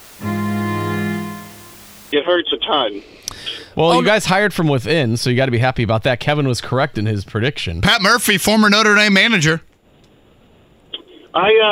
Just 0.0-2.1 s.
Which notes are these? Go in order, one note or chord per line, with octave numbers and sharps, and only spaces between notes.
G#2 E3 F4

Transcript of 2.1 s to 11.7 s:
It hurts a ton. Well, Oh, you guys hired from within, so you got to be happy about that. Kevin was correct in his prediction. Pat Murphy, former Notre Dame manager. I